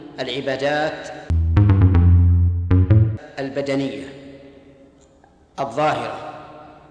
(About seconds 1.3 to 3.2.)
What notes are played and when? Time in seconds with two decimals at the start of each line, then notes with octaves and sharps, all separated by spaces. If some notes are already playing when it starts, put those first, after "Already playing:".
Already playing: E2
1.57 G#2
1.69 G2
1.81 F#2
1.94 F2
2.71 F#2
2.90 A2